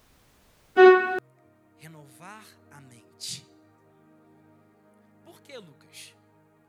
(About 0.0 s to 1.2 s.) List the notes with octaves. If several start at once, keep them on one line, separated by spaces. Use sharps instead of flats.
F#4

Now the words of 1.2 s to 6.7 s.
renovar a mente. Por que, Lucas?